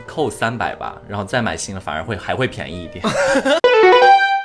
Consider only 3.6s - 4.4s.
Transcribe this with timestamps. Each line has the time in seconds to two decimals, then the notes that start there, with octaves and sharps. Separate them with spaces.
3.64 B4
3.73 A4
3.83 F#4
3.92 B4
4.02 G5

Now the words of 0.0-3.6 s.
扣三百吧，然后再买新的反而会还会便宜一点。